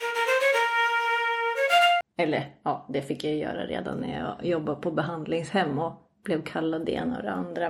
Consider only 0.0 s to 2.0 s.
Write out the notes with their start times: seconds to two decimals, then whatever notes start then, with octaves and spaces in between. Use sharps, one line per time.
0.01 A#4
0.14 A#4
0.27 C5
0.40 C#5
0.53 A#4
1.56 C#5
1.69 F5
1.81 F5